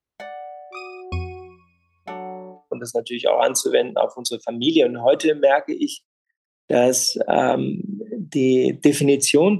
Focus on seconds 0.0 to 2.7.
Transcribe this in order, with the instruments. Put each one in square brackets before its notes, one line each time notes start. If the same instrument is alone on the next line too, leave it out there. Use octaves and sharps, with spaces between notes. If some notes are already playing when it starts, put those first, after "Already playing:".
[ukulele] D5 F#5
[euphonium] F#4 [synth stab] D6 D#6 D#7
[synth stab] F2 C#6 D#7
[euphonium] F#3 [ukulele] D4 A4 F#5